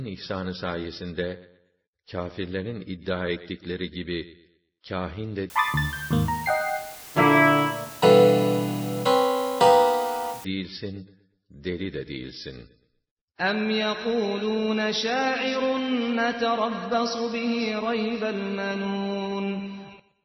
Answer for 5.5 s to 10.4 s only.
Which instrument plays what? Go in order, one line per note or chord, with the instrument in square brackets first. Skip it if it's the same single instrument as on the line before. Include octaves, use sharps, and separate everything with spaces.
[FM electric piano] A5 B5 C6 D6 D#6 A6
D2 A6
G6
D#2 G#2 A#3
A#5
D#5 F#5 G5 C7
[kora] A#2 A3 A#3 [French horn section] D3 [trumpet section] E4
[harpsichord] G2 B2 D3 E3 A4 B4
C4 C#4 B4
A#3 B3 D#4 G4 B4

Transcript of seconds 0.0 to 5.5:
ihsanı sayesinde kâfirlerin iddia ettikleri gibi kahin de